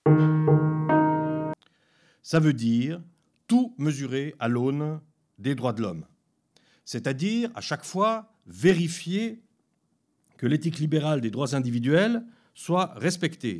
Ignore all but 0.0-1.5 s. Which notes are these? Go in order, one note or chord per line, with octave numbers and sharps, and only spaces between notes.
D#3
D#3
D#4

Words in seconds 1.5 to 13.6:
ça veut dire tout mesurer à l'aune des droits de l'homme. C'est-à-dire, à chaque fois, vérifier que l'éthique libérale des droits individuels soit respectée.